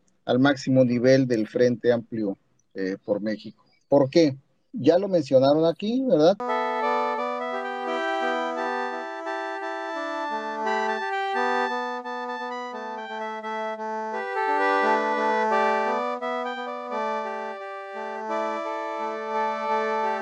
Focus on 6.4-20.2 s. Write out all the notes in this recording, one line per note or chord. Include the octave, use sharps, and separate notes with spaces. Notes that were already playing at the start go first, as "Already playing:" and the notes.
Already playing: B3
A4 E5
B3 D5
B3 D5
E5
G4
G5
E4 G5
B3
G4 A5
E4
G4 A5
E4 A5
D4
A3
G4 B5
A5
G4
G5
B3 A5
B3
B3 A5
A5
B3
B5
A3 A5
G5
A3
E5
A3 E5
A3
G4 B4
A4
D4
B4
A3
A3
G4 D5
B3
B3 E5
G5
B3
D5
A3 D5
G4
G4
A3
E4 D5
A4
A3
A4
A3
G4